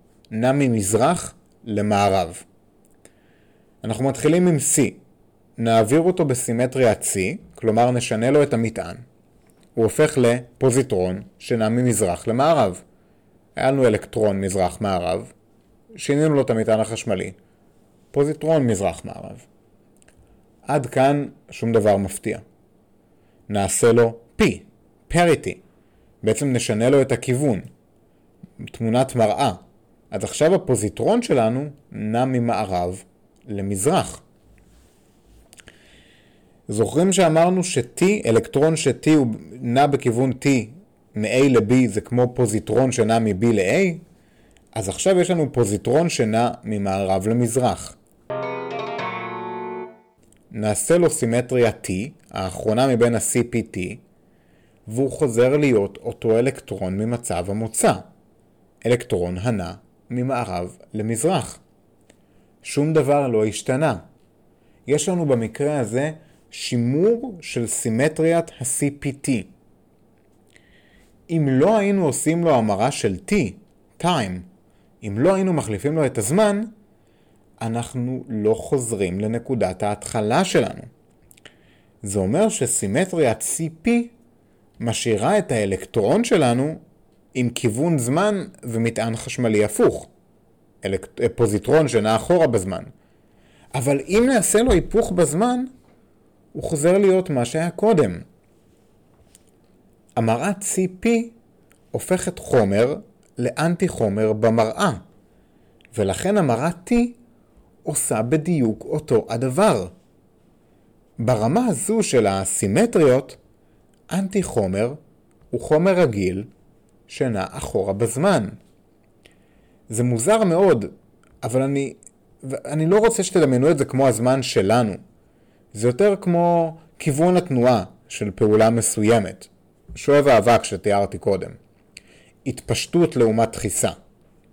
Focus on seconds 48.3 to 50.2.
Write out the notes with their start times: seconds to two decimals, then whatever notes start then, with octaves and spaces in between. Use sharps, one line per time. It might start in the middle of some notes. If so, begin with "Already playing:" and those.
Already playing: C3 F3 G#3
48.43 B3
48.71 A#3
48.79 A3
48.86 A#3
48.98 A#2 F#3 A3